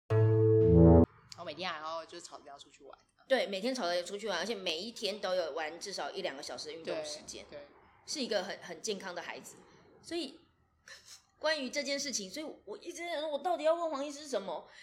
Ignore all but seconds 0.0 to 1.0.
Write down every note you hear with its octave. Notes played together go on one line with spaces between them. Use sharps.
A2
E2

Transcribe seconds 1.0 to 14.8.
我每天还要就是吵着要出去玩。对，每天吵着要出去玩，而且每一天都有玩至少一两个小时的运动时间。对，是一个很很健康的孩子。所以关于这件事情，所以我一直在说，我到底要问黄医师什么？